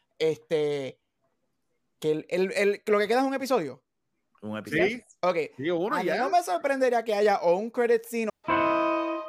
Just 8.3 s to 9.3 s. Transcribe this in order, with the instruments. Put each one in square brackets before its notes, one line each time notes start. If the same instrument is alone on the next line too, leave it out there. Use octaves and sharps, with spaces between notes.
[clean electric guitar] E4 C5 F#5 [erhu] D#5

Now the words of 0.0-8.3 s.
Este, que el, el- el- lo que queda es un episodio. Un episodio. Sí, Ok, sí, uno a mí no me sorprendería que haya o un credit scene